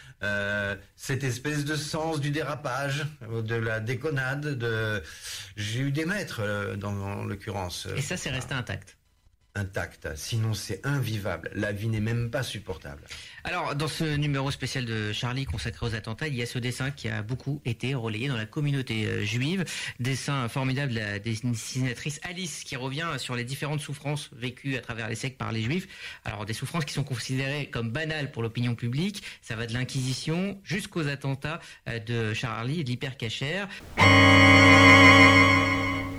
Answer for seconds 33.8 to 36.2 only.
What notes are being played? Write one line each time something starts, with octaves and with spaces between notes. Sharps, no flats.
G2 D#3 C#4 C6 C#6 F#6